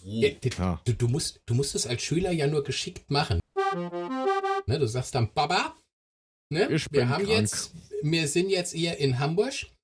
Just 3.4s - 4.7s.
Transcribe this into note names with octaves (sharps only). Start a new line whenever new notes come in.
G4
F3
F3
C4
G4
G4